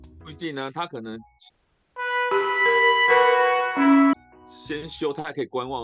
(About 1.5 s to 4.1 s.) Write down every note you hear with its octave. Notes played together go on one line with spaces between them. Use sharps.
B4
G4 B5
A#4
F#4 A#4 B4 B5
C#4 E4